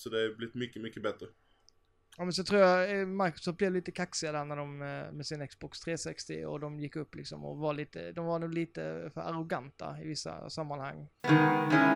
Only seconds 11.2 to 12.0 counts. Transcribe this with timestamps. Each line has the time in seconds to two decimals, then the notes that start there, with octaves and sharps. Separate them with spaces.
11.24 D#3 G#3 B3
11.70 D#3 G#3 C#4 E4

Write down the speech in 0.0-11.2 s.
Så det har blivit mycket, mycket bättre. Ja men så tror jag eh, Microsoft blev lite kaxiga där när de eh, med sin Xbox 360 och de gick upp liksom och var lite, de var nog lite för arroganta i vissa sammanhang.